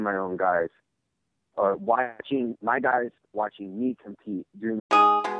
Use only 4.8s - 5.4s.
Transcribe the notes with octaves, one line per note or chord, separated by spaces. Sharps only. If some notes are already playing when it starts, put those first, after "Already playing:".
G#3 D#4 G#4
B2 G#3